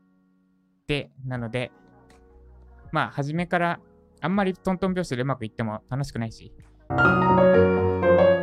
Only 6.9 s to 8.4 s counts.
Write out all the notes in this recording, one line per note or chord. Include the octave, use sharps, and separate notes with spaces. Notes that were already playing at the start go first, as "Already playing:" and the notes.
Already playing: C2
F6
F#3 D#6
A#5
F#3
C#5
F#2 A#4
F#2
F3 C5
C#5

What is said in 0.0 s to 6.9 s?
で、なので、まあ、初めからあんまりトントン拍子でうまくいっても楽しくないし、